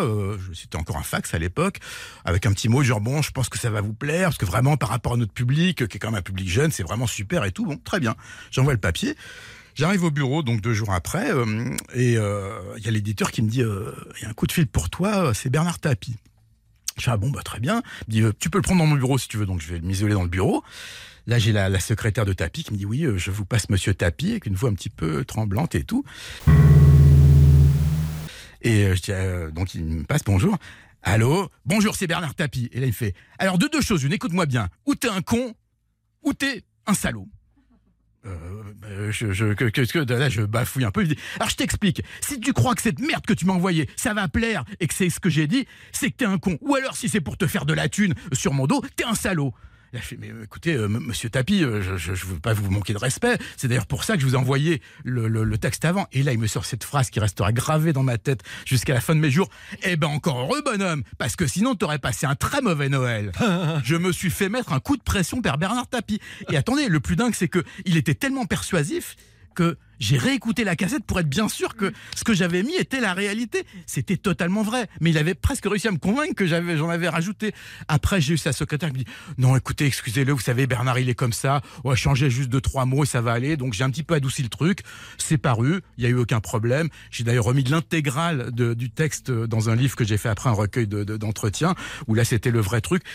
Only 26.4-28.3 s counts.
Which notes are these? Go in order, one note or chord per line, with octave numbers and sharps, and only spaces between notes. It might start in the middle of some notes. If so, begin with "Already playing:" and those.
D#2 C#3